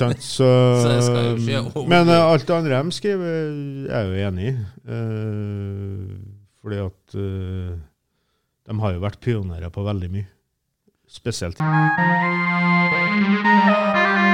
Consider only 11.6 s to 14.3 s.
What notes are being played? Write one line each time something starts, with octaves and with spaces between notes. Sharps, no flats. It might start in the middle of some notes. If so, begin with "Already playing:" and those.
Already playing: D#3
G#5
F3 A#5
C6
C6
D#3
F3
G#3
G3
G#3
G#3 A#5
G3
G#3 D#5
G3
G3 F4
G4
F4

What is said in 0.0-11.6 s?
sant? Så, Så over- men uh, alt det andre de skriver, er jeg jo enig i. Fordi at de har jo vært pionerer på veldig mye. Spesielt